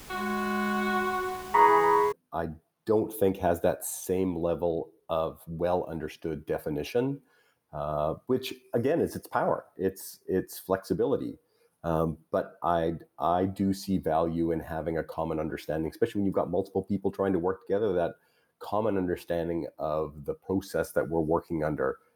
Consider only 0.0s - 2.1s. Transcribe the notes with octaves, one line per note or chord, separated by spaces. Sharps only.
G#3 F#4
E3 G#4 A#5 B5 C#6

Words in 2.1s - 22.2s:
I don't think has that same level of well understood definition, uh, which again is its power, its its flexibility. Um, but I I do see value in having a common understanding, especially when you've got multiple people trying to work together. That common understanding of the process that we're working under